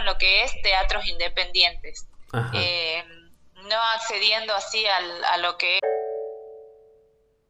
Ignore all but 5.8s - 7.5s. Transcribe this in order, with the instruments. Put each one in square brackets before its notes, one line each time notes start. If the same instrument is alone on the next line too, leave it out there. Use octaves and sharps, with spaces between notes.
[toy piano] A4 C#5 D5 E5 F#5 G5